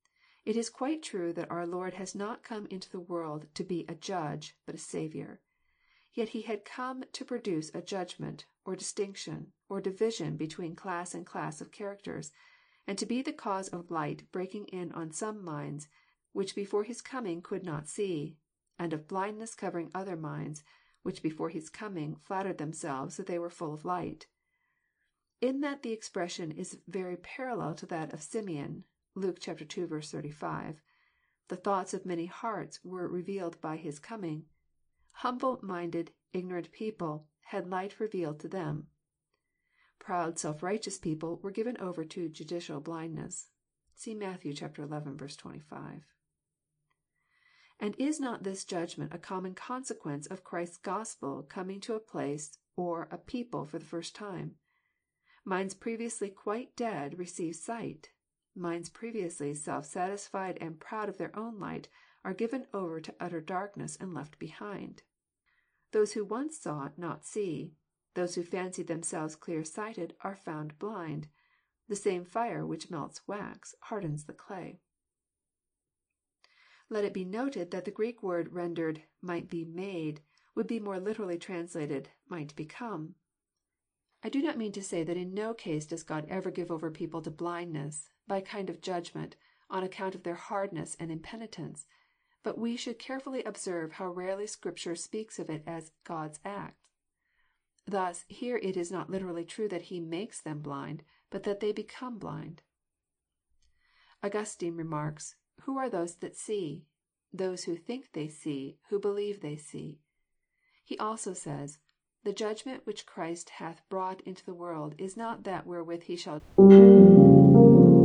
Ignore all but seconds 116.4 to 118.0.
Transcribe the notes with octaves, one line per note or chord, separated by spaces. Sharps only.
G3
A#3
F2
C#3
G3
A#3
F2